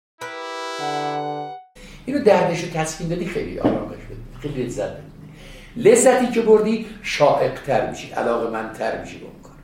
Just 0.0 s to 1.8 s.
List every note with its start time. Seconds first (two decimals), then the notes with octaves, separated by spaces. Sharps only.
0.21 E4 G4 A#4 B4
0.80 D3 F#5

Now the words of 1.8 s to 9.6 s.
اینو دردش رو تسکین دادی خیلی آرامش بدی خیلی لذت بدی لذتی که بردی شائق تر میشی علاقه من تر میشی کار